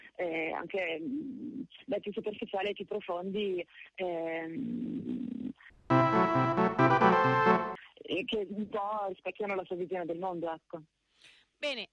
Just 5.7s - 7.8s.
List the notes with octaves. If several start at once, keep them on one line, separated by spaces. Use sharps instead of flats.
C3 E4
F#3 A3
C3
F#3 A3
C3 E4 G4
G4 B4
F#3 A3 G4 B4
A4 C5
C3
F#3 A3